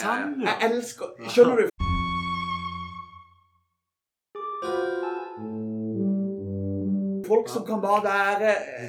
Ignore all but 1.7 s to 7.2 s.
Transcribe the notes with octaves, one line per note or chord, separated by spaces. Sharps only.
F2 C#6
G#4 D6
F4 F#4 B4 C5
G#5 A5 E6
A2
G3
G2
G3